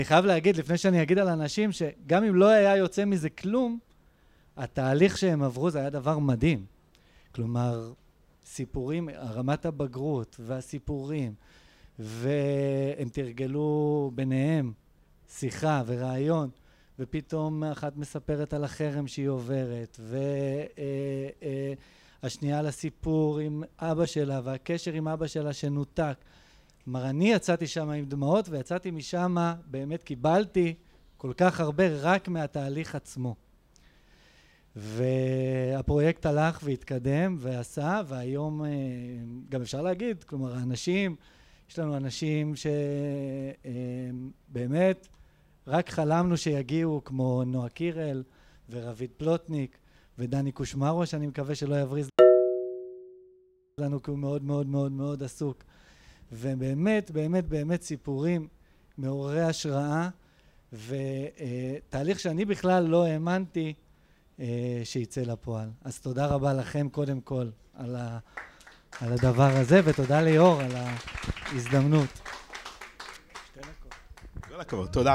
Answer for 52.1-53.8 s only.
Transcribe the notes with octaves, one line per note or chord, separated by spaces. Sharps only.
F#4 B4 D#5